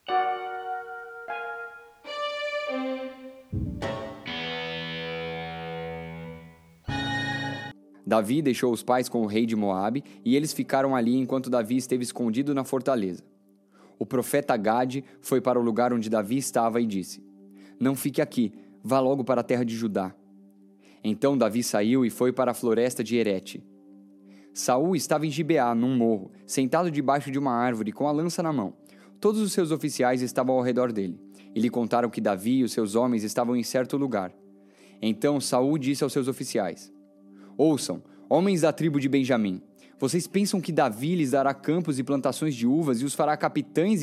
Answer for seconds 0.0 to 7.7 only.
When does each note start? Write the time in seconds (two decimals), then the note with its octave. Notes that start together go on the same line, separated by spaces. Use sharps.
0.09 F#4 A#4 D5 F#5
1.28 A#4 F5 G#5
2.06 D5
2.70 C4
3.53 B1 E2 G#2
3.66 D4
3.82 A2 C3 E5
4.27 E2 B3
6.88 A2 C#3 G#5 F#6 A#6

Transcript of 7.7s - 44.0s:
Davi deixou os pais com o rei de Moabe, e eles ficaram ali enquanto Davi esteve escondido na fortaleza. O profeta Gade foi para o lugar onde Davi estava e disse: Não fique aqui, vá logo para a terra de Judá. Então Davi saiu e foi para a floresta de Herete. Saul estava em Gibeá, num morro, sentado debaixo de uma árvore com a lança na mão. Todos os seus oficiais estavam ao redor dele, e lhe contaram que Davi e os seus homens estavam em certo lugar. Então Saul disse aos seus oficiais: Ouçam, homens da tribo de Benjamim, vocês pensam que Davi lhes dará campos e plantações de uvas e os fará capitães